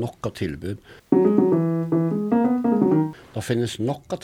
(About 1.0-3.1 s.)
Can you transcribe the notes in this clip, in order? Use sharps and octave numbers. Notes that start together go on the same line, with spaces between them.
F#3
G#3
F#3
E3
E3
G#3
A#3
B3
A#3
G#3
F#3
D#3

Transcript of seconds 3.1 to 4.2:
Det finnes nok av